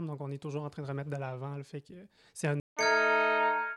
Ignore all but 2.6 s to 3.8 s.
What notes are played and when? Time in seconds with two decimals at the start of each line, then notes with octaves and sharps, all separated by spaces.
2.79 A3 D#4 F6 G#6 C#7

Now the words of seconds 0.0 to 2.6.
Donc, on est toujours en train de remettre de l'avant le fait que c'est un